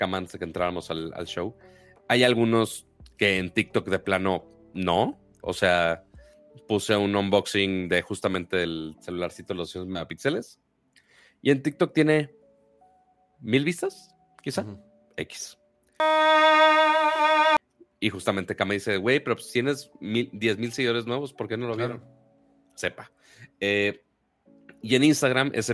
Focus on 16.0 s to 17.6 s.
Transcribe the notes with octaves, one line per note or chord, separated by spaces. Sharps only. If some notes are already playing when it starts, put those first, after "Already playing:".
Already playing: D#4
D#4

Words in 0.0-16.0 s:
Cam antes de que entráramos al, show, hay algunos que en TikTok de plano no. O sea, puse un unboxing de justamente el celularcito de los 100 megapíxeles. Y en TikTok tiene mil vistas, quizá. X.